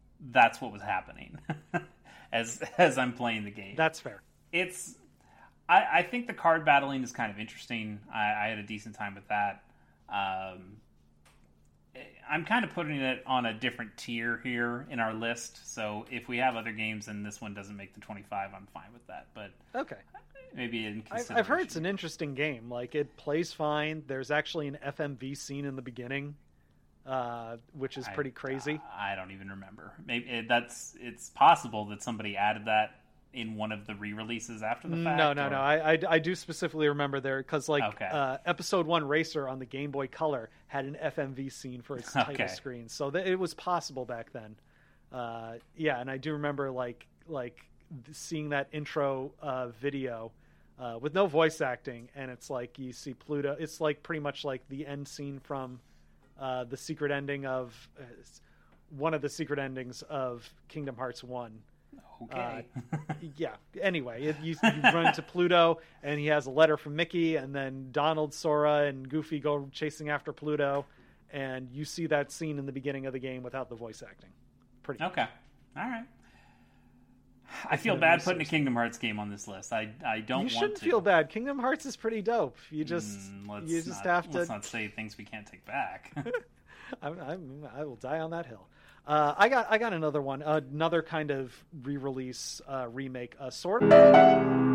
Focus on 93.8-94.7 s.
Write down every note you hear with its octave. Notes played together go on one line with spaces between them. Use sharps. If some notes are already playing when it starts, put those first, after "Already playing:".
Already playing: C2 C3 E3 G#3
D5 E5
E5 F#5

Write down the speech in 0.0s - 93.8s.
that's what was happening as as I'm playing the game. That's fair. it's I, I think the card battling is kind of interesting. I, I had a decent time with that. Um, I'm kind of putting it on a different tier here in our list. So if we have other games and this one doesn't make the 25, I'm fine with that. But Okay. maybe in I've, I've heard it's an interesting game. Like it plays fine. There's actually an FMV scene in the beginning, uh, which is I- pretty crazy. I don't even remember. Maybe it, that's it's possible that somebody added that in one of the re-releases after the fact. no, no, or- no. I, I, I do specifically remember there because like Okay. uh, episode one Racer on the Game Boy Color had an FMV scene for its title Okay. screen, so that it was possible back then. Uh, yeah, and I do remember like like seeing that intro uh, video. Uh, with no voice acting, and it's like you see Pluto. It's like pretty much like the end scene from uh, the secret ending of uh, one of the secret endings of Kingdom Hearts One. Okay. Yeah. Anyway, it, you, you run to Pluto, and he has a letter from Mickey, and then Donald, Sora, and Goofy go chasing after Pluto, and you see that scene in the beginning of the game without the voice acting. Pretty. Okay. All right. I feel bad putting a Kingdom Hearts game on this list. I I don't You shouldn't to. feel bad. Kingdom Hearts is pretty dope. You just Mm, let's you just not, have to. Let's not say things we can't take back. I'm, I'm, I will die on that hill. Uh, I got I got another one, another kind of re-release uh, remake, uh, Sword